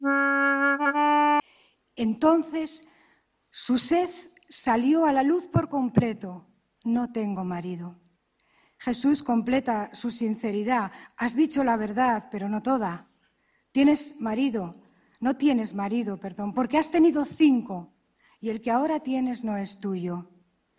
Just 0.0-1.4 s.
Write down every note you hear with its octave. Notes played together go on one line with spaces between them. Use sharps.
C#4
D4
C#4
D4